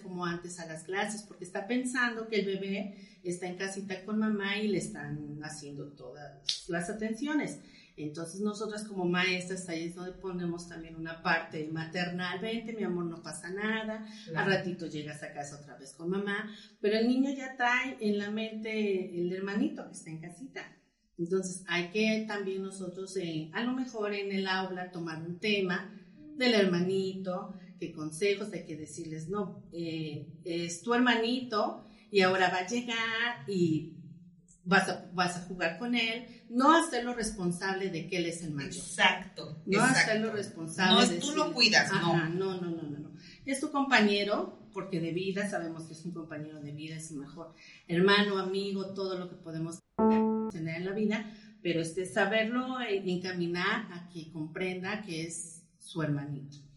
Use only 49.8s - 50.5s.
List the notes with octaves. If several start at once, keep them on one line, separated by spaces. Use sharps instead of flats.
A3